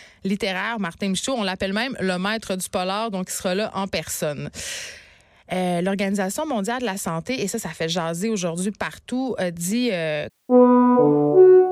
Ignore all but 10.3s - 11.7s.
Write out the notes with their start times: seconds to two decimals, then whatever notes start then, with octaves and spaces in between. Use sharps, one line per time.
10.50 B3
10.99 D3
11.33 F#4